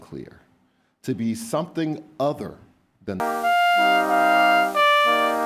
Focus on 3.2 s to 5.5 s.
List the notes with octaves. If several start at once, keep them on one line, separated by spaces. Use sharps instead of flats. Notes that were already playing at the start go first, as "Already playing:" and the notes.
Already playing: A#3 D#4 G4
F5
G3 C4 D#4 G4
F5
D5
A#3 D#4 G4